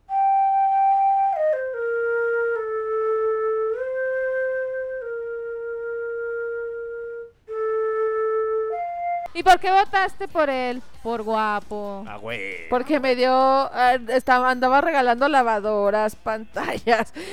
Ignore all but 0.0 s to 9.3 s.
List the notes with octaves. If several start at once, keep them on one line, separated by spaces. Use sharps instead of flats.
G5
F5
D#5
C5
A#4
A4
C5
A#4
A4
F5